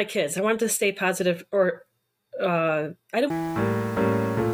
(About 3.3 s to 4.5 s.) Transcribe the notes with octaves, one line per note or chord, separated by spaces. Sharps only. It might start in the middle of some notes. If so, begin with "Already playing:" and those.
Already playing: E3 E4
A2 G3 A#3
A2 G3 A#3 C#4
A#2 A3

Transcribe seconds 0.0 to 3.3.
kids. I wanted to stay positive, or uh, I didn't